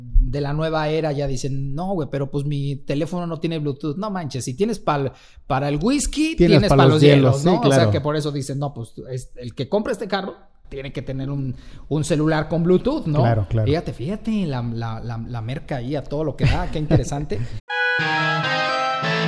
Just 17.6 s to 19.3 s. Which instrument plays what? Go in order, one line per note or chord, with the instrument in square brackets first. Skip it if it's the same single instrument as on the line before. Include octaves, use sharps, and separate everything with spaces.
[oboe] B4 [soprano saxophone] G#5
[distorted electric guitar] D#3 [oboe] G5
[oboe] E5
[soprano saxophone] C4 [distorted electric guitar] D#4 [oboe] C5
[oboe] E5 [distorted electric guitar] G5
[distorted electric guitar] E3 A4 [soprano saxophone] C#5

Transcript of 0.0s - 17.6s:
de la nueva era, ya dicen, no, güey, pero pues mi teléfono no tiene Bluetooth. No manches, si tienes para para el whisky, tienes, para los hielos, ¿no? O sea que por eso dicen, no, pues el que compre este carro tiene que tener un, celular con Bluetooth, ¿no? Claro, claro. Fíjate, fíjate, la, la, merca ahí a todo lo que da, qué interesante.